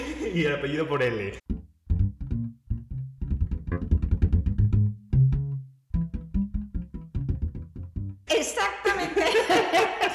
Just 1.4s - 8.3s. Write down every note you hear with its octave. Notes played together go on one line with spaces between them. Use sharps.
F2
F2
G2
C#3
A#2
A#2
C3
C#3
E2
F2
E2
G2
F2
F2
E2
E2
F2
F2
F2
G2
G#2
G#2
C3
C#3
E3
E3
G3
G#3
F3
E3
C#3
F2
E2
E2
F2
G2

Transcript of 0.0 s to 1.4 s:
y el apellido por L.